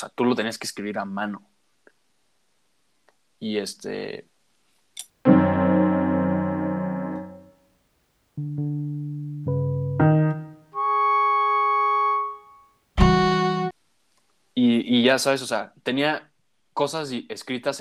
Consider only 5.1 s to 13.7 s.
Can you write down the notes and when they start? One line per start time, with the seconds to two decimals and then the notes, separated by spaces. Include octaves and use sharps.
5.25 F#2 D#3 C4
8.37 D3
8.58 D3
9.46 G2 C#3 B4
10.00 D#3
10.74 G#4 C#6
12.98 E3 G3 F#4